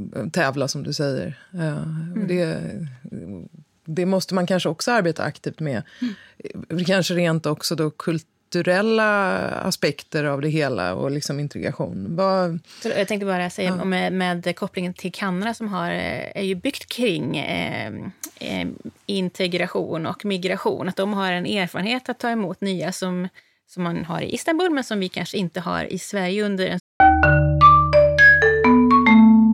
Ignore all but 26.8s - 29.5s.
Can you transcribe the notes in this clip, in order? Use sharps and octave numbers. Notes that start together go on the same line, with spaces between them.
D#2
D3
D6
D5
G#6
A4
B3
C#6
A3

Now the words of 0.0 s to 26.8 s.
tävla som du säger. Mm. Det, det måste man kanske också arbeta aktivt med. Mm. Kanske rent också då kulturella aspekter av det hela och liksom integration. Vad... Jag tänkte bara säga ja. med, med kopplingen till Kanada som har, eh, är ju byggt kring eh, eh, integration och migration. Att de har en erfarenhet att ta emot nya som, som man har i Istanbul men som vi kanske inte har i Sverige under en